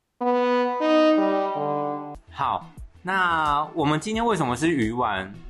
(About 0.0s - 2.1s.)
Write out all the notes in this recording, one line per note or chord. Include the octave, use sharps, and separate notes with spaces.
B3
D#4
G3
D3